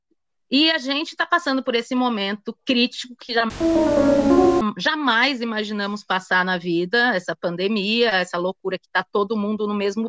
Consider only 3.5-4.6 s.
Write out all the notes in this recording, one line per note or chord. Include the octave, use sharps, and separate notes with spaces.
E4
D#4
D4
C#4
C#4
C#4
F4
F#4
F4